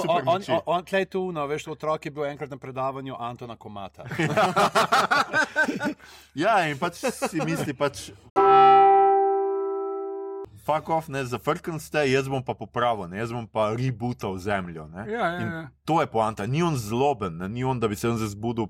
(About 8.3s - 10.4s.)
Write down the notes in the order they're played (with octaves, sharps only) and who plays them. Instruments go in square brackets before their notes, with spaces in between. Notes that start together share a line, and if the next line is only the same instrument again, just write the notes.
[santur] E4 G4